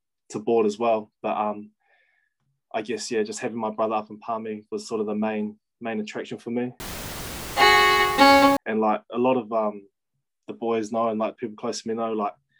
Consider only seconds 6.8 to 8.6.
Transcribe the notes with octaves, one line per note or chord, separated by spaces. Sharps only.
F#4 G#4
C#4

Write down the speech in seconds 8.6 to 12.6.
And like a lot of um the boys know and like people close to me know, like,